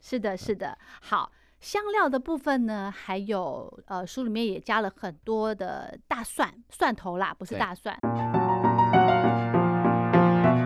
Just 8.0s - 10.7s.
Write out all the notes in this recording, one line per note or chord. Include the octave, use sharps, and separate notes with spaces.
A#2
A5
F#3 A5
A#5
A#2 A#5
A#5
F#3 F#5
F5
A#2
F3
A#2
F3
B2 E5